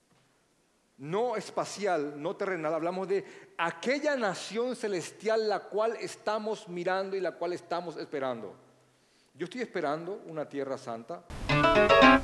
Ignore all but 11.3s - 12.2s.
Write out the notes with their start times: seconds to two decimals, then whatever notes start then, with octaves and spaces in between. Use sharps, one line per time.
11.49 D3 D4
11.63 E4
11.75 G#3 F#4
11.89 G#4 A#4 C#5 E5
12.02 C4 C#4 E4 G4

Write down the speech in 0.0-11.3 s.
no espacial, no terrenal, hablamos de aquella nación celestial la cual estamos mirando y la cual estamos esperando. Yo estoy esperando una tierra santa.